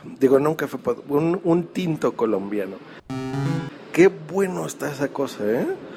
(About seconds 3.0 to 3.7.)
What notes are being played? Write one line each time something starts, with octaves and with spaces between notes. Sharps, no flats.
C3
C#3
E3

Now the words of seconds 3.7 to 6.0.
Qué bueno está esa cosa, ¿eh?